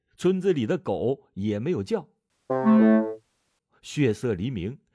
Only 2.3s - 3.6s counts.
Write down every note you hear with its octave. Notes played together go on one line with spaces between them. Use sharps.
C3
A3
A2